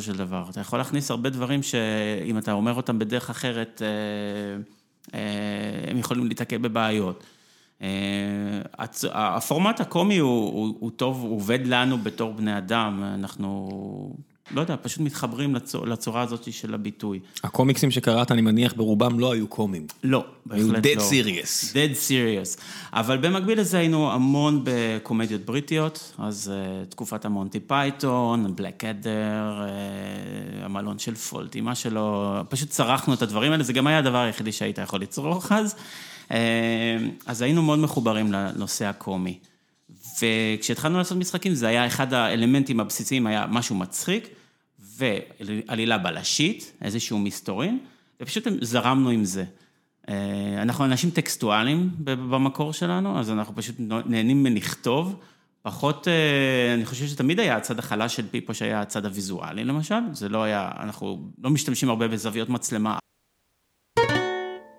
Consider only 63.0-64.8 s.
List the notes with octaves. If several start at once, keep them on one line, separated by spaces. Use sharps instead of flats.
A#4
C#5
D4
F#4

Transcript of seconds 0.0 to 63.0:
של דבר. אתה יכול להכניס הרבה דברים שאם אתה אומר אותם בדרך אחרת, הם יכולים להתקל בבעיות. הפורמט הקומי הוא טוב, הוא עובד לנו בתור בני אדם, אנחנו... לא יודע, פשוט מתחברים לצורה הזאת של הביטוי. הקומיקסים שקראת, אני מניח, ברובם לא היו קומיים. לא, בהחלט לא. היו dead serious. dead serious. אבל במקביל לזה היינו המון בקומדיות בריטיות, אז תקופת המונטי פייתון, בלק אדר, המלון של פולטי, מה שלא, פשוט צרחנו את הדברים האלה, זה גם היה הדבר היחידי שהיית יכול לצרוך אז. אז היינו מאוד מחוברים לנושא הקומי. וכשהתחלנו לעשות משחקים, זה היה אחד האלמנטים הבסיסיים, היה משהו מצחיק, ועלילה בלשית, איזשהו מסתורין, ופשוט זרמנו עם זה. אנחנו אנשים טקסטואליים במקור שלנו, אז אנחנו פשוט נהנים מלכתוב, פחות, אני חושב שתמיד היה הצד החלש של פיפו, שהיה הצד הוויזואלי למשל, זה לא היה, אנחנו לא משתמשים הרבה בזוויות מצלמה